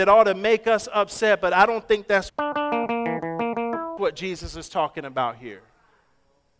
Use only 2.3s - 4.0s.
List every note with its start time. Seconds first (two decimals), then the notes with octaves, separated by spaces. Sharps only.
2.39 D4
2.56 D4
2.72 A#3
2.89 A#3
3.06 E3
3.22 E3
3.39 A#3
3.57 A#3
3.73 E4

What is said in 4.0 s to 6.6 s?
what Jesus is talking about here.